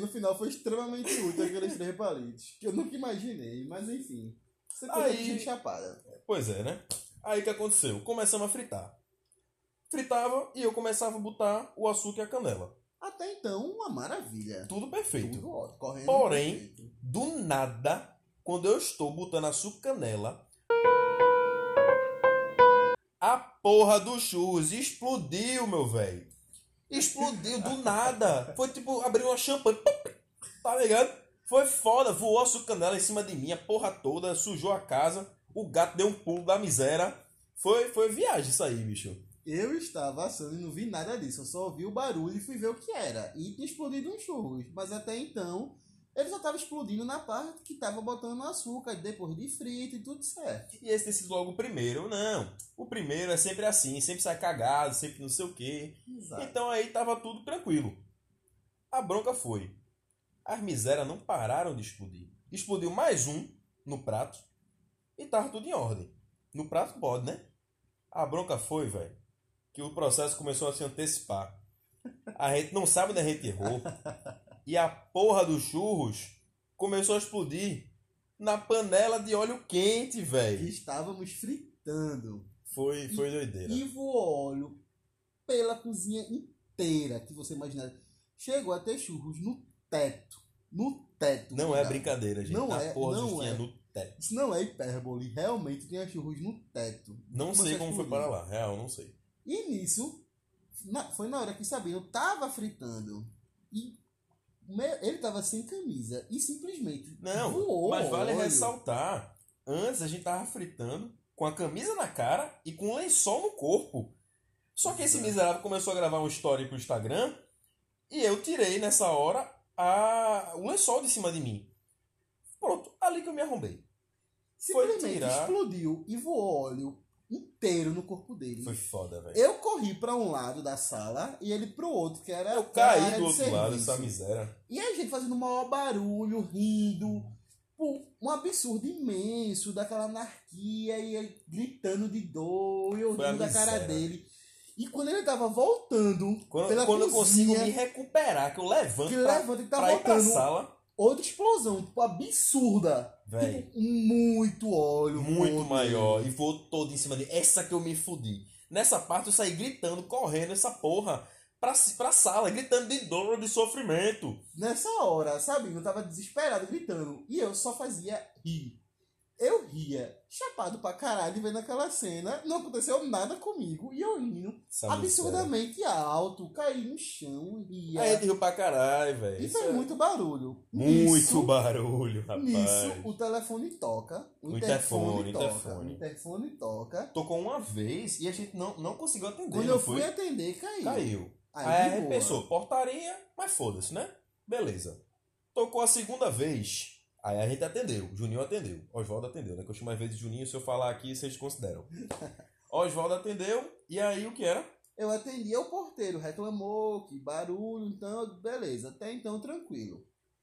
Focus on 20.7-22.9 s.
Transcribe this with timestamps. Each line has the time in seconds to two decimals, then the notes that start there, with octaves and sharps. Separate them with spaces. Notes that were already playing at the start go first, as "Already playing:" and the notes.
Already playing: A#4
20.84 B4
21.20 B4
21.77 C#5
21.88 C5
22.24 C5
22.59 B4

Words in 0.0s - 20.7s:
E no final foi extremamente útil aqueles três palitos. Que eu nunca imaginei, mas enfim. Você Aí- gente chapada. Pois é, né? Aí o que aconteceu? Começamos a fritar. Fritava e eu começava a botar o açúcar e a canela. Até então, uma maravilha. Tudo perfeito. Tudo ótimo. Correndo Porém, perfeito. Do nada, quando eu estou botando açúcar e canela,